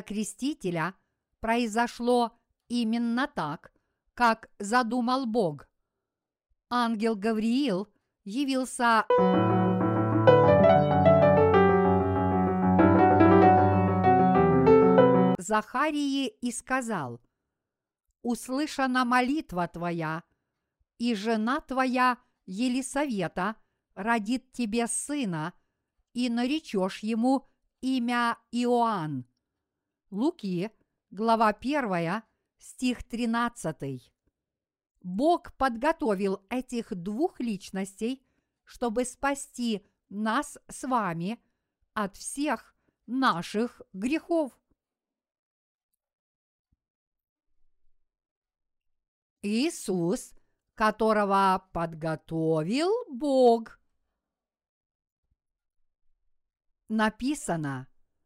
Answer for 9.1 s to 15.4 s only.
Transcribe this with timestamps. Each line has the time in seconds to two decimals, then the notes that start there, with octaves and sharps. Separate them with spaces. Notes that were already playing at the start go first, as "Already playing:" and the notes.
Already playing: B4
9.18 F#3
9.34 A2
9.50 F#3
9.66 F#3
9.80 A2
9.96 A2
10.12 A2
10.27 D3 B4
10.43 F#2 D5
10.59 G3 E5
10.69 F#5
10.75 D3
10.91 F#2 F#5
11.05 D3 E5
11.21 F#2 D5
11.37 F#2 A4
11.53 F#3 G4
11.69 F#3
11.85 F#2
12.00 F#2
12.15 F#2
12.31 F#3
12.47 F#3
12.62 F#2
12.79 G2 E4
12.95 G2 F#4
13.10 G2
13.20 E4
13.25 F#3
13.31 G4
13.42 G2 F#4
13.57 G2
13.72 F#3
13.88 F#3
14.04 C3 F#4
14.19 F#3
14.35 E2 G4
14.51 C3
14.66 C3 A4
14.82 F#3
14.98 C3 B4
15.14 F#3